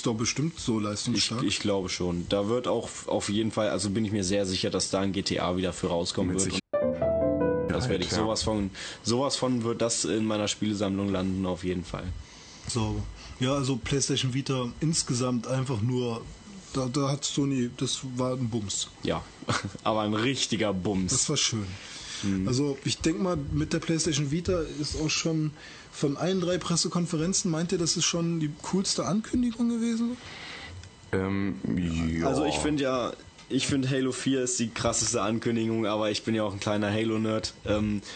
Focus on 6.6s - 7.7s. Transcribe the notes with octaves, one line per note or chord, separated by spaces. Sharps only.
D5
E2 C5
E1 E5
D3 C5
F3 B4